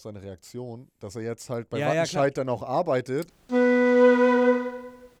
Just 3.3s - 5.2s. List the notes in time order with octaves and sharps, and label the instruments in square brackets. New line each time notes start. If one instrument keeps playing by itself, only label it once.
[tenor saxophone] B3 [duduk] B4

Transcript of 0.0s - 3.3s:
seine Reaktion, dass er jetzt halt bei Ja, ja, Wattenscheid dann auch arbeitet